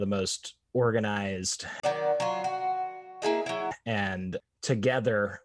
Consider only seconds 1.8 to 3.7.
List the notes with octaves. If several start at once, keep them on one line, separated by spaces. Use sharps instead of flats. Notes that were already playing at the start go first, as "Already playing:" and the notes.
D#3 F#3 D5
F#3 F4
F#4
A#3 E4 G#4 D#5
F#3 E4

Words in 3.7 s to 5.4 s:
and together,